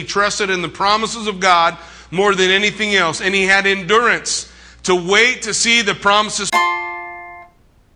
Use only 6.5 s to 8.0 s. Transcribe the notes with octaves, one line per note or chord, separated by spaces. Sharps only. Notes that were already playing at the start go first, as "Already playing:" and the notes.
F4 A5 C6 D6